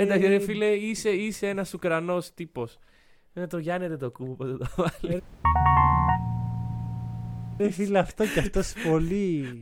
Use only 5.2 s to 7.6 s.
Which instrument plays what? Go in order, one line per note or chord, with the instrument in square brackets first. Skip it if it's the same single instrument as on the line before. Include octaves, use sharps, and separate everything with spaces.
[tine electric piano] D#2 A#5 C#6
F#5 A#5
C#3
A#5 C#6
D#2 A5 C6
F3
A#2 F#5 A#5
A#2